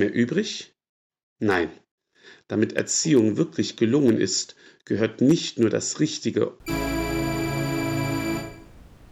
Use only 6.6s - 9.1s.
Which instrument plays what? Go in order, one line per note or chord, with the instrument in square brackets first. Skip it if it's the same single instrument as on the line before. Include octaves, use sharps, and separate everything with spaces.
[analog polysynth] A1 C#3 E4 D7